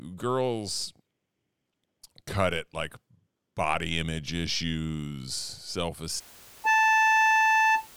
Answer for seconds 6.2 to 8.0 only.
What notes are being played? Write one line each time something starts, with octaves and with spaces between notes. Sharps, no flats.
A5